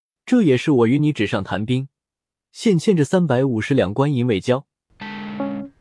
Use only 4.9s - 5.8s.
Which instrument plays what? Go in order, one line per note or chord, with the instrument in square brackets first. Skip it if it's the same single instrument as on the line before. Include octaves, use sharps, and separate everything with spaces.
[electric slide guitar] D3 G#3 A5
[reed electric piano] C#4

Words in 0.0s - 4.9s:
：“这也是我与你纸上谈兵。”现欠着三百五十两官银未交，